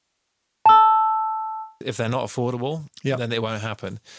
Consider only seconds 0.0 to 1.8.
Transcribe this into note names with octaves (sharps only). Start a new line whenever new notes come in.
A5 E6